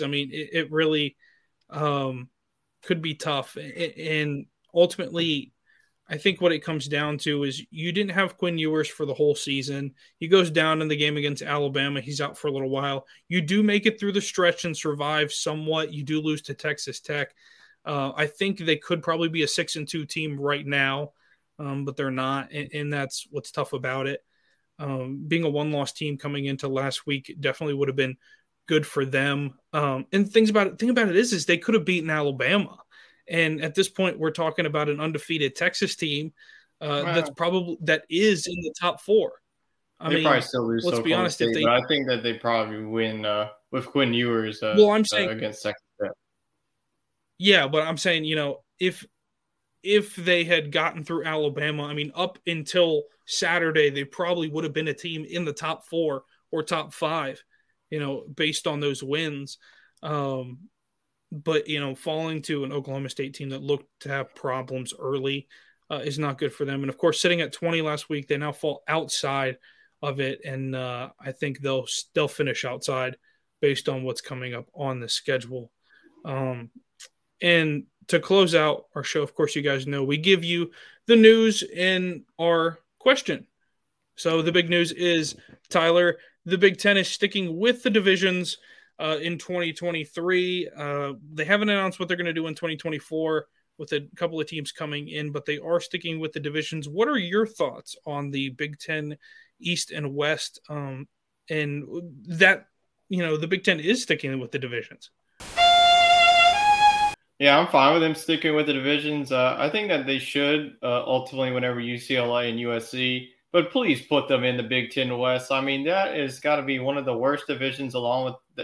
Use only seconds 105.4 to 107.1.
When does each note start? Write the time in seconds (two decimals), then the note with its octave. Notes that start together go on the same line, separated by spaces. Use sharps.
105.57 F5
106.55 G#5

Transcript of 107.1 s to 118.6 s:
Yeah, I'm fine with them sticking with the divisions. Uh, I think that they should uh, ultimately, whenever UCLA and USC, but please put them in the Big Ten West. I mean, that has got to be one of the worst divisions, along with the